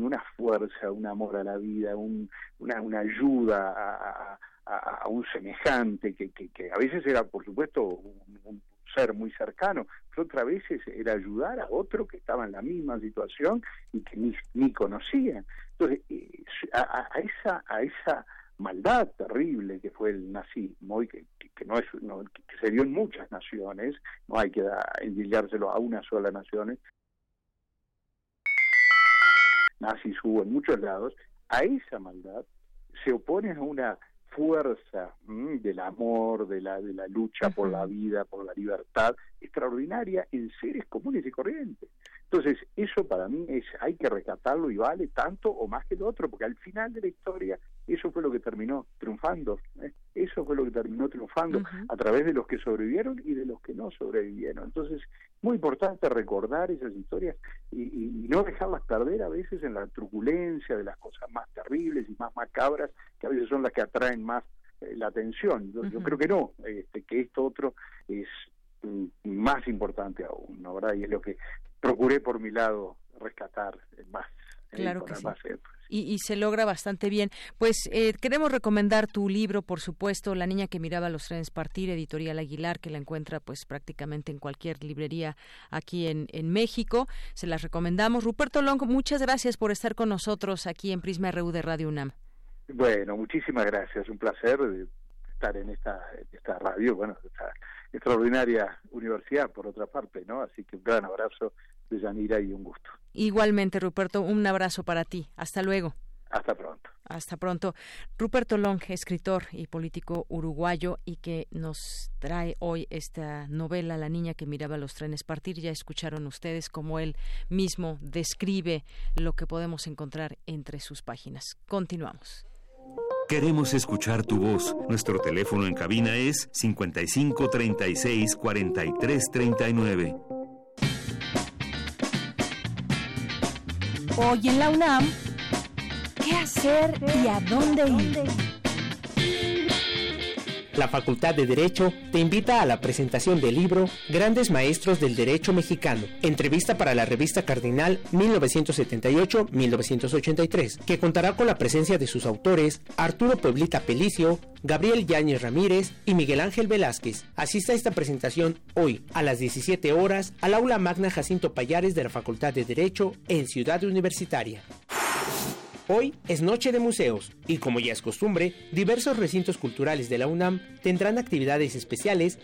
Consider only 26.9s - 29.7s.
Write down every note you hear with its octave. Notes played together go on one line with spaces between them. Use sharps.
C#7
C7
B6
E6
C7
F6
C#7
B6